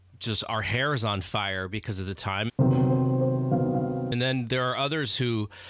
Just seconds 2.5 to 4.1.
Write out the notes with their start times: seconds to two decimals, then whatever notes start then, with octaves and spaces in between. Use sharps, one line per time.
2.59 C3 D#3 F#3 B3 C5
2.90 C5
3.21 C5
3.51 C3 D#3 F#3 B3 F5
3.74 F5